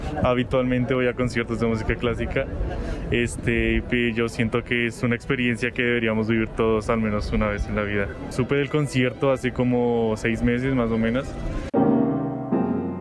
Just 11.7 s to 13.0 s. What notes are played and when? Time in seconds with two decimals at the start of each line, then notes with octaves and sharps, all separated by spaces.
11.74 C#2 C3 D#3 A#3 C#4
12.52 F#2 F3 G#3 C4 F4